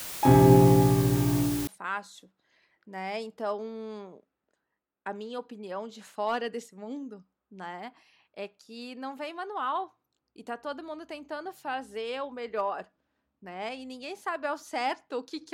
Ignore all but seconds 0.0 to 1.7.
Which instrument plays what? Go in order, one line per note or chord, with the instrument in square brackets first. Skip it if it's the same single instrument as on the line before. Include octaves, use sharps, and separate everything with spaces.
[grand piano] A#1 C3 G#5